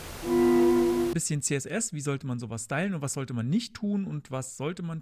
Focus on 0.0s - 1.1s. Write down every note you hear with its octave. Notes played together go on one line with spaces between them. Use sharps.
B3 F4